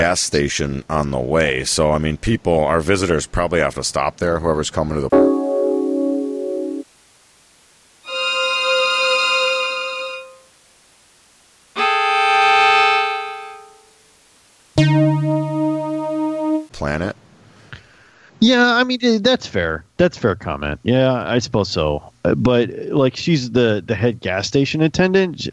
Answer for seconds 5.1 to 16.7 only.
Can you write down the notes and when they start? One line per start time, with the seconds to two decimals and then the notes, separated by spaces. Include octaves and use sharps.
5.12 C#4 D#4 F#4 G#4 C#5
8.08 C5 D#6 F6
11.75 G#4 A4 G5
14.78 D3 D#4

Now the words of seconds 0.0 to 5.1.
gas station on the way. So, I mean, people, our visitors probably have to stop there, whoever's coming to the